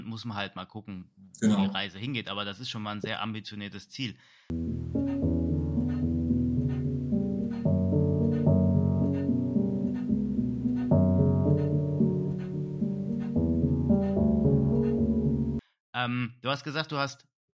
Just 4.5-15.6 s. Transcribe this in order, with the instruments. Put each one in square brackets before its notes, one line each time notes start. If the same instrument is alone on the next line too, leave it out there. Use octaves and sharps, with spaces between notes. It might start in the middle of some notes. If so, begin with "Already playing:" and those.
Already playing: [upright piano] E2 B3
B2
C#4
E2
D3
B3
E2
B2
C#3
C#3
G3
A#3
F#2
D3
A#3
F#2
C#3
C#4
B2
G3
B3
C#2
B2
B3
F#2
C#3
D3
D3
F#3
F#4
D3
G3
A#3
E2
C#3
G3
D2
C#3
A#3
D2
C#3